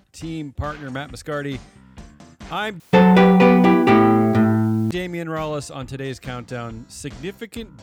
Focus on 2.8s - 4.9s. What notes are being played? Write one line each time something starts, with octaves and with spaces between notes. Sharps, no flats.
F#3 A4 C5
G4 B4
B3 G4 B4
E4 G4
A2 E4 G4
A2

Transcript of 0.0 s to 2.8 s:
team partner, Matt Moscardi. I'm